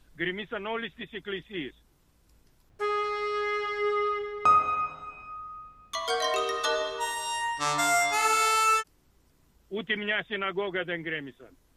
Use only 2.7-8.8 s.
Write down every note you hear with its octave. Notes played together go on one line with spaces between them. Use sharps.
G#4
D#6
E5 B5 C#6 D6
A#4 F#5 C#6 G6
D#5 C6 A#6
G4 D#6 G7
A#6
A#4 D#5 A5 D6 F#6
A#5
D3
F5
A4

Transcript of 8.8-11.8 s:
Ούτε μια συναγώγα δεν γκρέμισαν.